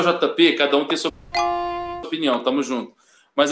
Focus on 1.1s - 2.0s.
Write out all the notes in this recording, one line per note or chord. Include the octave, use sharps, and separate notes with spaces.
F4 F5 G#5 D6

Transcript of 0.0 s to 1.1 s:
JP, cada um tem sua